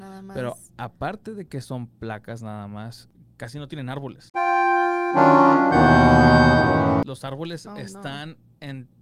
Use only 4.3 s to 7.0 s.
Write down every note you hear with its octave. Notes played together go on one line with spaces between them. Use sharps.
F4 G5
D#3 F#3 C#4 D4 F4
D#2 B2 D#3 E3 F#5 G6
F#2 A2 D#3 E3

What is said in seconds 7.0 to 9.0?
Los árboles Oh, no. están en